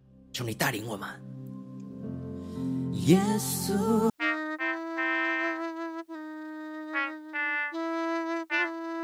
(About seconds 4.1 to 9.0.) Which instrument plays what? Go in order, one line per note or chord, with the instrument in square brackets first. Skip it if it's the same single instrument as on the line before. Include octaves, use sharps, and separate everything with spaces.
[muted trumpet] A#3 [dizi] D#4
[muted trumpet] C4 [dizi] E4
[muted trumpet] C4
[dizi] E4
D#4
[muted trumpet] C#4
D4
[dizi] E4
[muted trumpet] D4 [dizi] E4
[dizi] F4
E4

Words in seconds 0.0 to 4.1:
求你带领我们。耶稣，